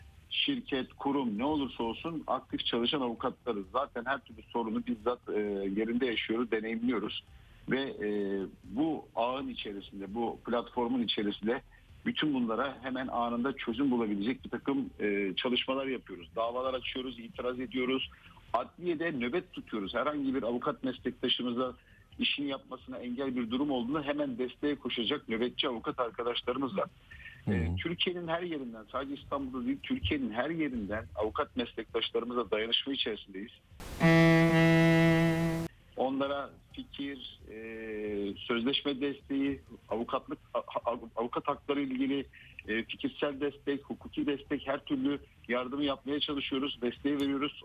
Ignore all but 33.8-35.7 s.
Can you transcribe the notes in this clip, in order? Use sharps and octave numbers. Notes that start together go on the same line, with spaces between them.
E3
E3